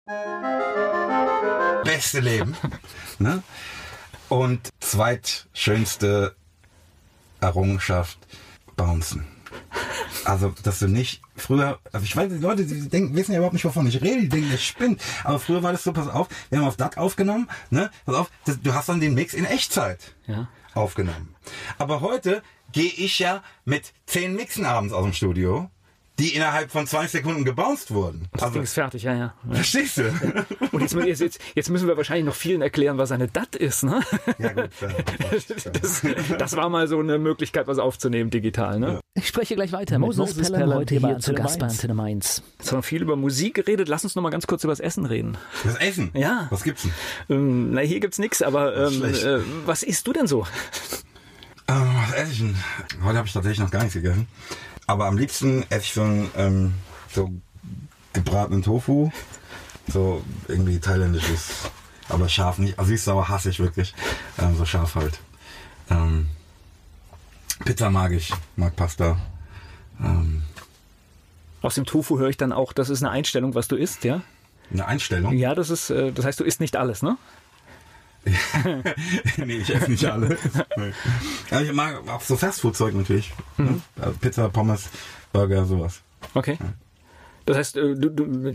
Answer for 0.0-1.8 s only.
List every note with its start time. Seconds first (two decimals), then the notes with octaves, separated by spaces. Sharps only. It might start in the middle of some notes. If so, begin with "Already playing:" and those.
0.08 G#3 G#5
0.26 F4
0.42 C4 E5
0.59 G#4 F5
0.75 G#3 D5
0.92 F4 D5
1.08 C4 A4
1.25 G#4 A4
1.41 G#3 B4
1.58 F4 C5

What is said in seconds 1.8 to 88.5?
Beste Leben. ne? Und zweitschönste Errungenschaft, Bouncen. Also, dass du nicht früher, also ich weiß, die Leute, die denken, wissen ja überhaupt nicht, wovon ich rede, die denken, das spinnt. Aber früher war das so, pass auf, wir haben auf DAT aufgenommen, ne? Pass auf, das, du hast dann den Mix in Echtzeit ja. aufgenommen. Aber heute gehe ich ja mit zehn Mixen abends aus dem Studio die innerhalb von zwei Sekunden gebounced wurden. Das also, Ding ist fertig, ja, ja. Verstehst du? Und jetzt, jetzt, jetzt, müssen wir wahrscheinlich noch vielen erklären, was eine DAT ist, ne? Ja, gut. Ja, das, das, war mal so eine Möglichkeit, was aufzunehmen digital, ne? Ja. Ich spreche gleich weiter Moses mit Moses Pelham heute hier zu Gast bei Antenne Mainz. Jetzt haben wir viel über Musik geredet. Lass uns noch mal ganz kurz über das Essen reden. Das Essen? Ja. Was gibt's denn? Ähm, na, hier gibt's nichts, aber ähm, äh, was isst du denn so? Ähm, was esse ich denn? Heute habe ich tatsächlich noch gar nichts gegessen. Aber am liebsten esse ich so einen ähm, so gebratenen Tofu. So irgendwie thailändisches, aber scharf nicht. Also süß-sauer hasse ich wirklich. Ähm, so scharf halt. Ähm, Pizza mag ich, mag Pasta. Ähm, Aus dem Tofu höre ich dann auch, das ist eine Einstellung, was du isst, ja? Eine Einstellung? Ja, das ist, äh, das heißt, du isst nicht alles, ne? nee, ich esse nicht alle. ja, ich mag auch so Fastfood-Zeug natürlich. Mhm. Pizza, Pommes, Burger, sowas. Okay. Ja. Das heißt, äh, du, du,